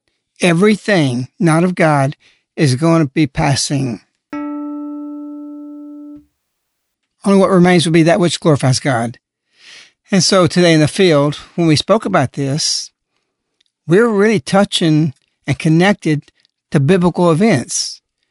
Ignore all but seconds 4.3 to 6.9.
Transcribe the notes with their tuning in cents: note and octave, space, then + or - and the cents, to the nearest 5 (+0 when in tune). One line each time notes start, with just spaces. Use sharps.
D4 +0 E6 +0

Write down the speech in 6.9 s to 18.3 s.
Only what remains will be that which glorifies God. And so today in the field, when we spoke about this, we're really touching and connected to biblical events,